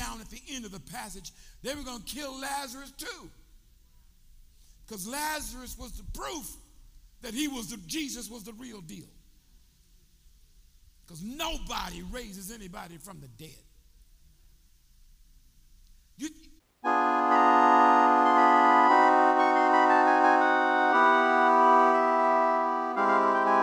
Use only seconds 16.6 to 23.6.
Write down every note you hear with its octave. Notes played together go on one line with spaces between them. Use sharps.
B3 D4 F4 G#4 G#5
B5
A#5
C6
B5
C4 D#4 F#4
C#6
C6
B5
A5
G#5
G#5
F#5
B3 E4 G4
E5
G#3 C4 E4 G4 F5
F5
G5
G#5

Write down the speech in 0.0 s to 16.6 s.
down at the end of the passage, they were going to kill Lazarus too. Because Lazarus was the proof that he was the Jesus was the real deal. Because nobody raises anybody from the dead. You,